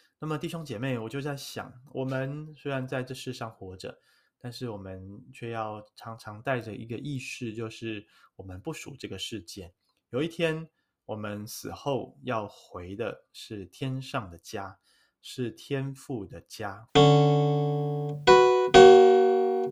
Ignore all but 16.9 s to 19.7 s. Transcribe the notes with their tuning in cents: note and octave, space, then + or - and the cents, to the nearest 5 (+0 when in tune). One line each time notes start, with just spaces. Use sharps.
D3 +0 C#4 +0
F#4 +0 B4 +0
A#3 +25 F#4 +40 C#5 -20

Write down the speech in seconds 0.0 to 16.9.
那么弟兄姐妹，我就在想，我们虽然在这世上活着，但是我们却要常常带着一个意识，就是我们不属这个世界。有一天，我们死后要回的是天上的家，是天父的家。